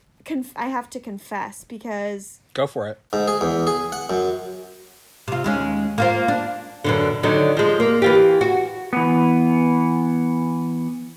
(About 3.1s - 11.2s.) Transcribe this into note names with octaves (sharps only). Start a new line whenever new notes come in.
G#2
G#4
E2
G#4
F#5
F#2
C3 F4
D#2 G#3 C#4
A#3 F4 C5
D4
F#2 B2 D3
D3 D#3 F#3
F3 G#3
A#3
E3 F4 G4
F#4
E3 B3